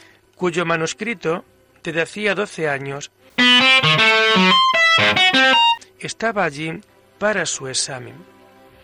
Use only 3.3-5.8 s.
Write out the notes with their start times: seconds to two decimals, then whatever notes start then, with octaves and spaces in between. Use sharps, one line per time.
3.39 B3
3.61 C4
3.84 D#3
3.99 A3
4.35 F#3
4.51 C6
4.75 E5
4.99 G#2
5.17 F#4
5.34 C4
5.53 A#5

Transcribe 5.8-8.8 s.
estaba allí para su examen.